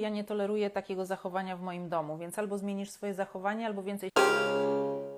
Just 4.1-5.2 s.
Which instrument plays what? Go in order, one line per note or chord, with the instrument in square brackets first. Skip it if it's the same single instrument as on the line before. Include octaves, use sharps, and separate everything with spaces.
[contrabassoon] C#2 [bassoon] C#3 [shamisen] C#4 G#4 C5 [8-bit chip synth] G4 F6